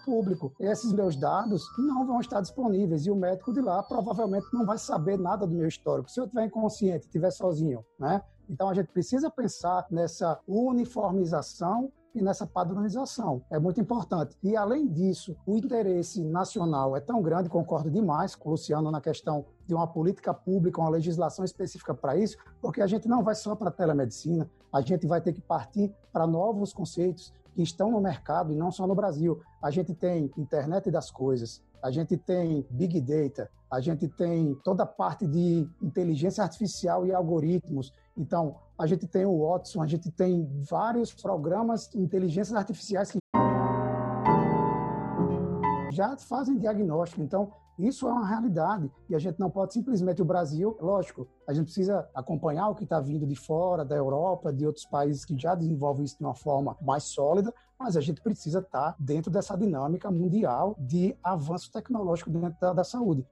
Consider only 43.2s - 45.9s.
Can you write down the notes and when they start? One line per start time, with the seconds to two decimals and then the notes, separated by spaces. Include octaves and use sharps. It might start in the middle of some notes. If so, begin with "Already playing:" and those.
43.34 C#2 B2 G3 C4 A#5 C6
44.25 C#2 C#3 E3 G3 A#3 A5 B5
45.17 F#2 C#3 F3
45.63 A5 B5